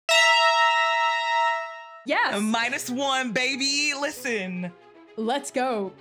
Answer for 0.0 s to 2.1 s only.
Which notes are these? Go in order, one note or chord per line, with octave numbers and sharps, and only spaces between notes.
E5 A#5